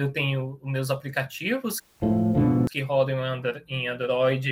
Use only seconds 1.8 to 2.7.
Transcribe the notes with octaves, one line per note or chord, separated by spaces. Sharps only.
A2 F3
G#2 B2 D3 F3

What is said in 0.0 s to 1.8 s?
eu tenho meus aplicativos